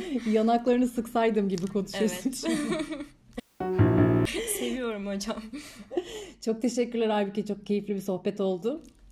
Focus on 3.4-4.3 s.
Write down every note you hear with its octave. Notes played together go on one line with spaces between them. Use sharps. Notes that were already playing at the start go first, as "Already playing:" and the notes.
F#3 F#4
A#1 E4
A#1 E4